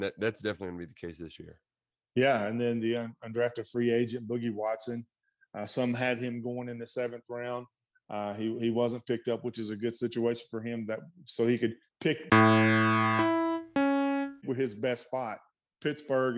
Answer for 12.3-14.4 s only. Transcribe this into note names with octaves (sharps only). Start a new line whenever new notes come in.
A2
E4
C#4